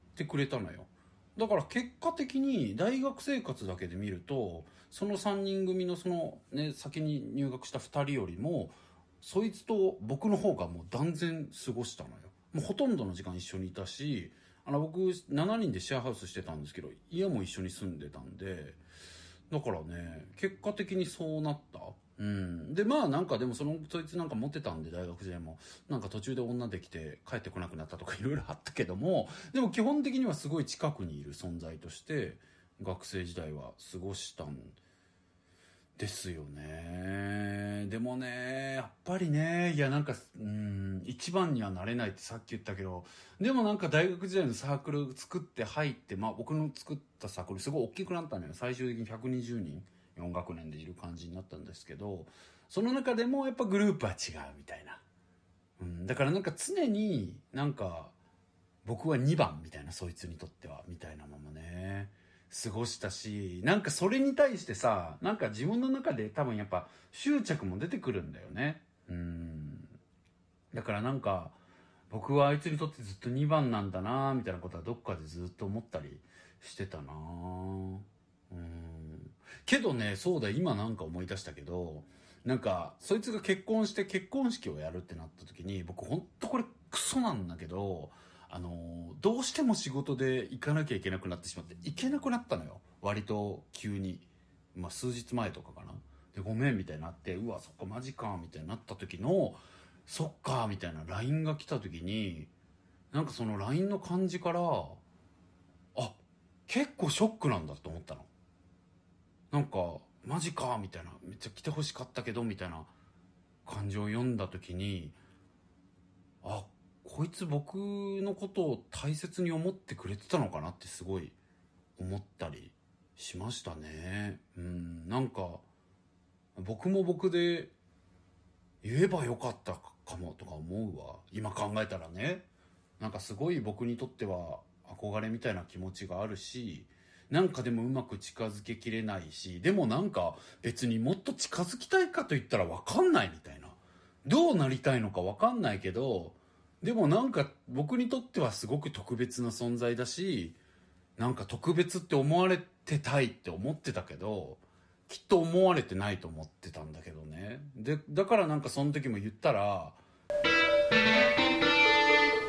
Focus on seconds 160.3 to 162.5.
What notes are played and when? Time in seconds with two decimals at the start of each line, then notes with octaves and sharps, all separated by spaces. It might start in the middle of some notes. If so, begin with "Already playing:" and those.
Already playing: D5
160.45 E4 B4
160.68 D5
160.91 A3 B4
161.06 A3
161.15 B3 D5
161.38 C4 E4
161.62 D4 B4
161.85 A4
162.10 A4
162.33 A4